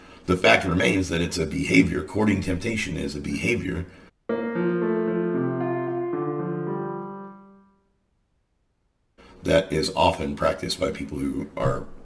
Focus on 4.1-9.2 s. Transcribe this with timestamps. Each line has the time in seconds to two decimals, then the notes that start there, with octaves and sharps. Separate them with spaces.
4.29 A#3
4.55 F3
4.82 A3
5.07 F3
5.34 C3
5.60 F4
5.87 F4
6.13 D3
6.39 F3
6.67 G3